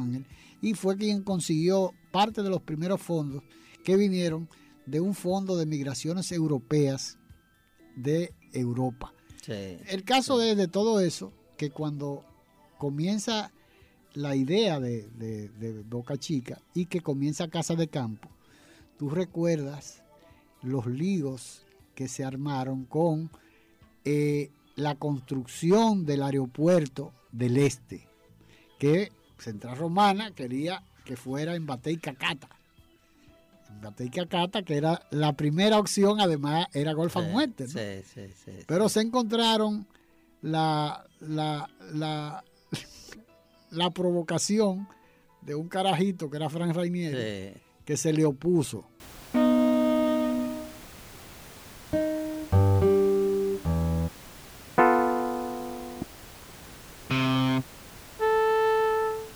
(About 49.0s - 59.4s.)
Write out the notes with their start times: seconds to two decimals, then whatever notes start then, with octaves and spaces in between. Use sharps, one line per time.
49.34 B3 D#4
51.93 D#4
52.52 G2
52.82 G3
53.65 E2
54.78 B3 F4 A4
57.11 C3
58.21 A4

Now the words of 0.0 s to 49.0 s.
Ángel. Y fue quien consiguió parte de los primeros fondos que vinieron de un fondo de migraciones europeas de Europa. el caso es de todo eso, que cuando comienza la idea de, Boca Chica y que comienza Casa de Campo, tú recuerdas los líos que se armaron con eh, la construcción del aeropuerto del Este, que Central Romana quería que fuera en Batey Cacata Bateica Cata, que era la primera opción, además era Golfa Muerte. Pero se encontraron la, la, la, la, provocación de un carajito que era Frank Rainier, que se le opuso.